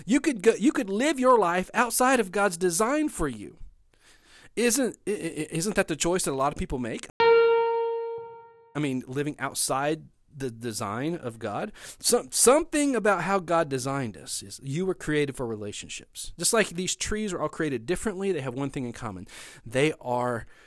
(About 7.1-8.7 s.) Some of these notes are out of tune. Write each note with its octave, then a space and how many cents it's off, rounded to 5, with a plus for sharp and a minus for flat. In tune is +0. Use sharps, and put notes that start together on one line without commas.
A#4 -20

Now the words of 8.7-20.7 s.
I mean, living outside the design of God. Some, something about how God designed us is you were created for relationships. Just like these trees are all created differently, they have one thing in common. They are